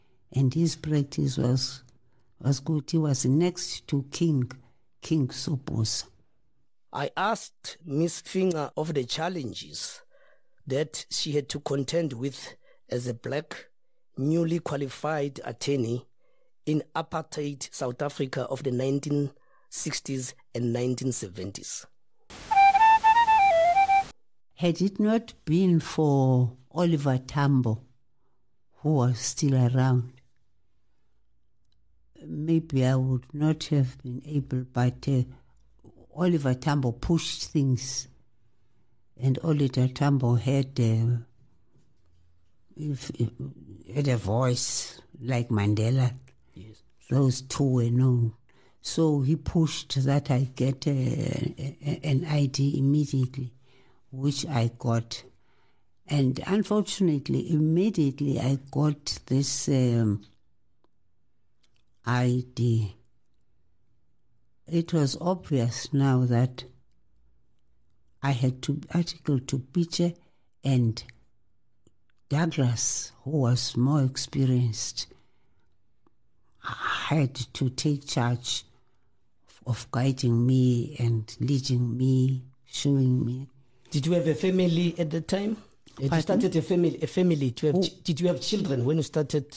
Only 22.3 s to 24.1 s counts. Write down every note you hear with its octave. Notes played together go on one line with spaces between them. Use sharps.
A5
G5
G5
A5
A5
A#5
A5
G5
E5
F5
G5
G5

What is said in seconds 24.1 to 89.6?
Had it not been for Oliver Tambo, who was still around, maybe I would not have been able, but uh, Oliver Tambo pushed things, and Oliver Tambo had uh, if, if, had a voice like Mandela. Yes. Those two were known. So he pushed that I get a, a, an ID immediately, which I got. And unfortunately, immediately I got this um, ID. It was obvious now that I had to article to Pitje and Douglas, who was more experienced, had to take charge of guiding me and leading me, showing me. Did you have a family at the time? Had you started a family. A family. To have, Oh. ch- did you have children when you started?